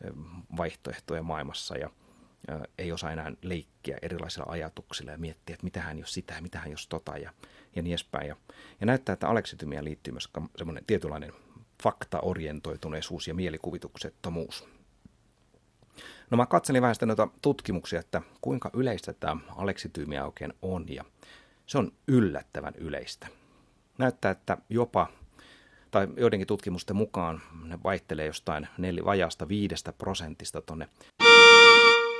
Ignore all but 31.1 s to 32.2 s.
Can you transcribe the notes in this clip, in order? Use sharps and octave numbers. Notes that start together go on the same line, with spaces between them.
A#4 D6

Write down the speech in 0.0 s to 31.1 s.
vaihtoehtoja maailmassa ja ei osaa enää leikkiä erilaisilla ajatuksilla ja miettiä, että mitähän jos sitä ja mitähän jos tota ja, ja niin edespäin. Ja, ja näyttää, että aleksitymiä liittyy myös semmoinen tietynlainen faktaorientoituneisuus ja mielikuvituksettomuus. No mä katselin vähän sitä noita tutkimuksia, että kuinka yleistä tämä aleksityymiä oikein on ja se on yllättävän yleistä. Näyttää, että jopa, tai joidenkin tutkimusten mukaan ne vaihtelee jostain neli, vajaasta viidestä prosentista tuonne